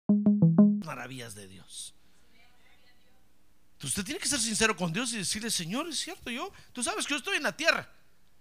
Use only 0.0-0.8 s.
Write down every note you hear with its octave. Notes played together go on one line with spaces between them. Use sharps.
G#3
G#3
E3
G#3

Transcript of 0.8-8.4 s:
maravillas de Dios. usted tiene que ser sincero con Dios y decirle, Señor, es cierto, yo, tú sabes que yo estoy en la tierra